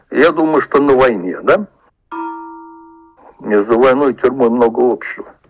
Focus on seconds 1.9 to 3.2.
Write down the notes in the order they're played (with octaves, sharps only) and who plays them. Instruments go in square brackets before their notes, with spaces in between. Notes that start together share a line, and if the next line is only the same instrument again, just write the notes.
[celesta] E4 A#5 B5 D6 F6